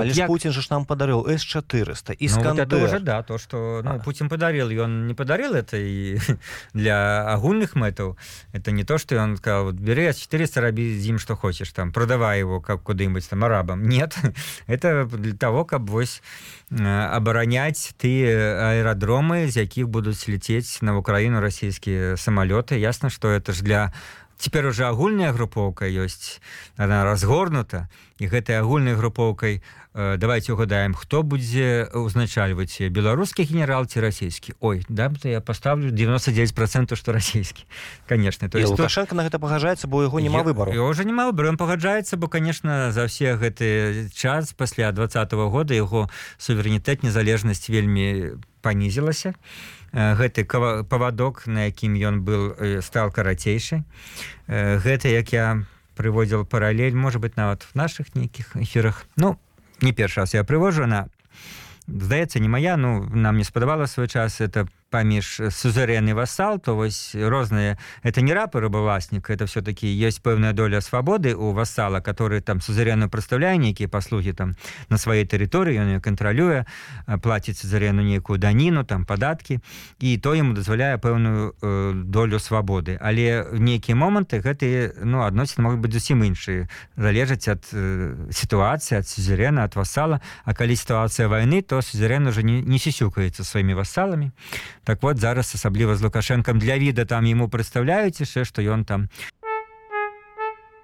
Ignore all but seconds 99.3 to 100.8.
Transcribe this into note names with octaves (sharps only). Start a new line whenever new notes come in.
A4
G#4
A4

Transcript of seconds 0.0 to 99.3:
Вот я... Путин же нам подарил с400 и ну, вот это уже да то что ну, а. Путин подарил и он не подарил это и для агульных мэтаў это не то что он сказал вот, бери 400 раби зим что хочешь там продавай его как куда-нибудь там арабам нет это для того как вось абараняць ты аэродромы з якіх будуць ляцець на украіну расійскія самалёты ясно что это ж для теперь уже агульная групоўка ёсць она разгорнута і гэтай агульнай групоўкай э, давайте угадаем хто будзе узначальваць беларускі генерал ці расійскі? Ой да то я поставлю 99 процентов что расійскі. Конечно то есть лукашенко на гэта пагаджаецца бо яго няма выбору уже няма выбору пагаджаецца бо конечно за все гэты час пасля двадцатого года яго суверэнітэт незалежнасць вельмі панізілася гэты павадок на якім ён был стал карацейшы. Гэта як я прыводзіл паралель может быть нават в наших нейкіх эфирах ну не першы раз я прывожу на здаецца не моя ну нам не спадабала свой час это паміж сузерен і васал то вось розныя это не рапы рабавласнік это все-таки есть пэўная доля свабоды у васала который там сузерену прадстаўляе нейкія паслуги там на сваёй тэрыторыі ён кантралюе плаціць сузерену нейкую даніну там падаткі і то ему дазваляе пэўную э, долю свабоды. Але в нейкія моманты гэтые ну адносіны могуць быць зусім іншыя. Залежаць ад э, сітуацыі ад сузерена от васала а калі сітуацыя войны то сузерен уже не, не сісюкаецца сваімі васаламі так вот зараз асабліва з лукашэнкам для віда там ему прадстаўляюць яшчэ што ён там